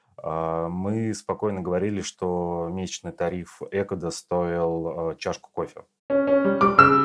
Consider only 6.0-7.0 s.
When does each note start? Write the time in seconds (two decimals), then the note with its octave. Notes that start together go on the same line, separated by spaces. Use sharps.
6.10 C#4
6.27 C#4
6.45 G3
6.61 G3 D6
6.78 C#3 E6